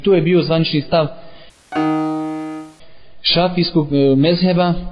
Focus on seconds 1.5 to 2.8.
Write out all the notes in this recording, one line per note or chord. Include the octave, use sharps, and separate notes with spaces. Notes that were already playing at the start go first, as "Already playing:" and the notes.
D#3 F#5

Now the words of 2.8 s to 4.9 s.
šafijskog e, mezheba,